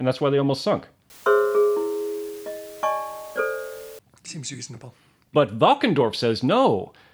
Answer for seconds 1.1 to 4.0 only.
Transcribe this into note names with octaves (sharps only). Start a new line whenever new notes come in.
G#4 C5 C#5 E5 C6 E6
G#4
E4
D#5
D5 D#5 G#5 A5 C#6
A4 C5 D5